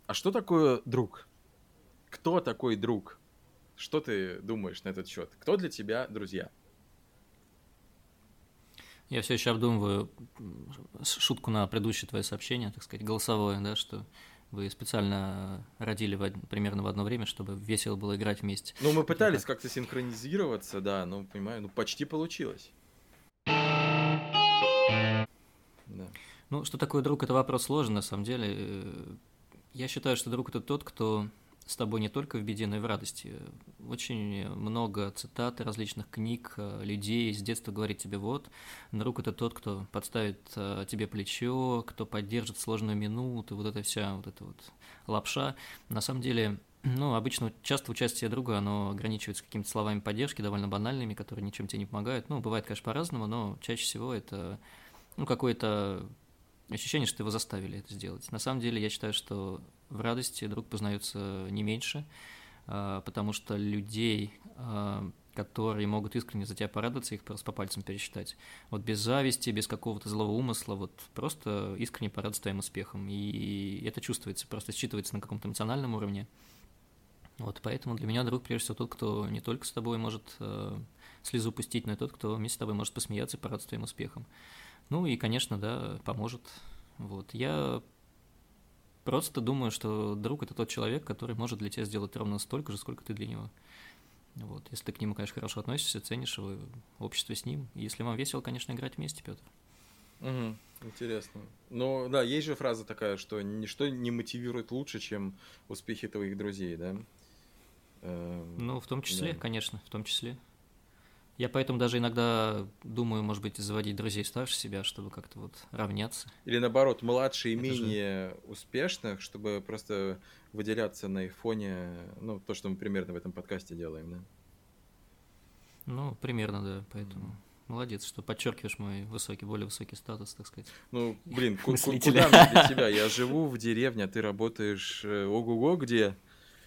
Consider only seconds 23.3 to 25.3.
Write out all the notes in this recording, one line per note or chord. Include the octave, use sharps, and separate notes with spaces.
D#3 A4
G#4
C5
A2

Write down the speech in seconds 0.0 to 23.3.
А что такое друг? Кто такой друг? Что ты думаешь на этот счет? Кто для тебя друзья? Я все еще обдумываю шутку на предыдущее твое сообщение, так сказать, голосовое, да, что вы специально родили в, примерно в одно время, чтобы весело было играть вместе. Ну, мы пытались как-то синхронизироваться, да, ну, понимаю, ну, почти получилось.